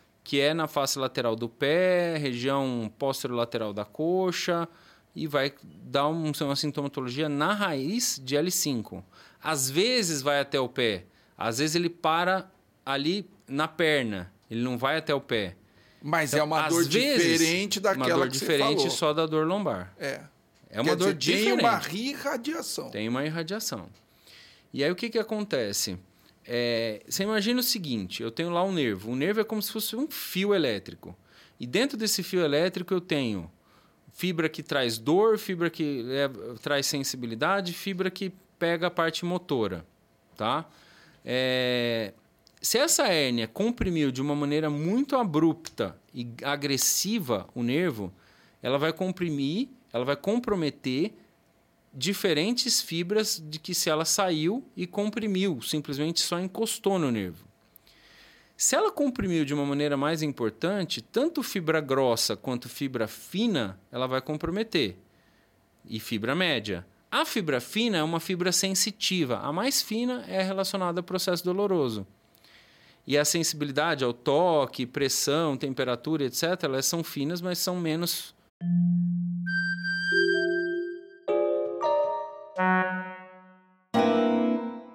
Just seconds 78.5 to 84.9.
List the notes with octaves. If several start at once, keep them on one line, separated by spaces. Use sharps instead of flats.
F3
G6
G6
F4 G4
F4 E5
F4 G#4 C5 D5
D5 D#5 A#5 D6
F#3
A#3 C4 D4 E4 A#4 B4